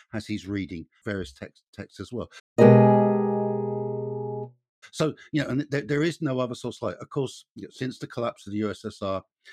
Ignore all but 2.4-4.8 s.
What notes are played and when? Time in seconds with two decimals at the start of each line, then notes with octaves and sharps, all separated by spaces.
2.58 B2 G#3 G4 G#4 A#4 D#5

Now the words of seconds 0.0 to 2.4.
as he's reading various texts as well.